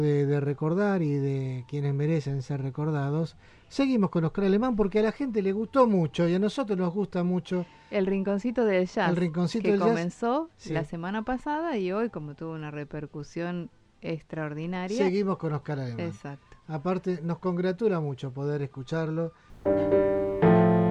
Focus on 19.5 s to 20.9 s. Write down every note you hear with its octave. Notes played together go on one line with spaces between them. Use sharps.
G2 D#3 G3
G3
A2 F3 A3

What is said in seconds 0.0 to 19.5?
de, recordar y de quienes merecen ser recordados, seguimos con Oscar Alemán porque a la gente le gustó mucho y a nosotros nos gusta mucho. El rinconcito del jazz. El rinconcito que comenzó la semana pasada y hoy, como tuvo una repercusión extraordinaria. Seguimos con Oscar Alemán. Exacto. Aparte, nos congratula mucho poder escucharlo,